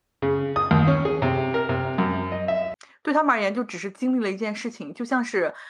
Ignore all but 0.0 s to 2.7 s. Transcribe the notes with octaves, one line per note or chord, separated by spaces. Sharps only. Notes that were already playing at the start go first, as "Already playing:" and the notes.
C#3
D#6
D#2
C#4
G#4
C3
A#4
C3
F#2
D#5
E5